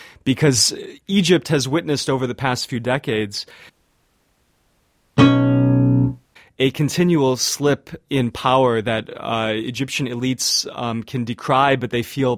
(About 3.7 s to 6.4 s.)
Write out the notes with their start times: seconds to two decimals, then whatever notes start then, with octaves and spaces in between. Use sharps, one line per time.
5.18 B1 C#4 C#5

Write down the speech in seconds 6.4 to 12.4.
a continual slip in power that uh, Egyptian elites um, can decry, but they feel